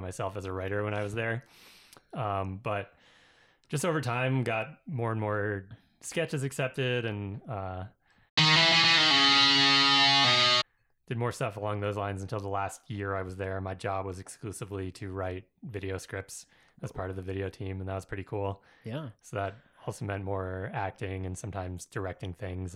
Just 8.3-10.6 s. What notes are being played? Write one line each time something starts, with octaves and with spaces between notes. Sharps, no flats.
D#3
E3
E3
E3
D#3
C#3
B2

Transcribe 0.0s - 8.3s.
myself as a writer when i was there. Um, but just over time got more and more sketches accepted and uh,